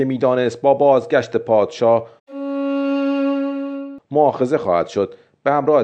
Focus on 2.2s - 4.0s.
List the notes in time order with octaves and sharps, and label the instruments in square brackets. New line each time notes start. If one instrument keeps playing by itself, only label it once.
[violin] C#4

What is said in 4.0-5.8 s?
مؤاخذه خواهد شد به همراه